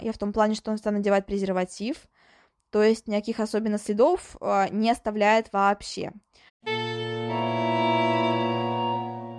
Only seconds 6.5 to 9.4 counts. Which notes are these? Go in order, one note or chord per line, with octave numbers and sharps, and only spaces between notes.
A#2 A4
B3 E4 C#5 A#5